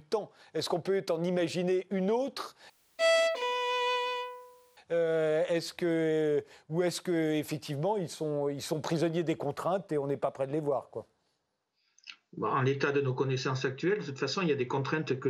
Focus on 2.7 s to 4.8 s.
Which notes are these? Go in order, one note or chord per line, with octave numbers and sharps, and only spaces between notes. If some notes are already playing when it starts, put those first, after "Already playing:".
E5
B4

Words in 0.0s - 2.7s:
temps. Est-ce qu'on peut en imaginer une autre